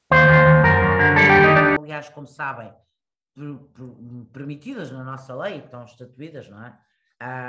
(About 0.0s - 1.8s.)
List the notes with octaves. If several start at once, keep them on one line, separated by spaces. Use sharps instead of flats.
D#2 C5
D#2
D#2
F#2 A#4
F#2
D3
G3 A4
G4
D#2
D#4
D4